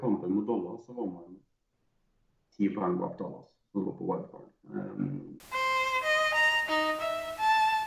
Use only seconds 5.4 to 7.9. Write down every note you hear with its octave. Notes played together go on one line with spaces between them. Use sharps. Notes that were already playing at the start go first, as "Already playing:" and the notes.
C5
D#5
A#5
D#4
E5
A5